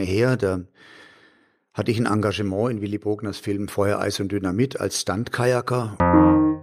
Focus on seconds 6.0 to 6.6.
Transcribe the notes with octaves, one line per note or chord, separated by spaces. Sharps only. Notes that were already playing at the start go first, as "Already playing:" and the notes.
Already playing: F2
D#3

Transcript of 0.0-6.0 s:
her. Da hatte ich ein Engagement in Willy Bogners Film Feuer, Eis und Dynamit als Stunt-Kajaker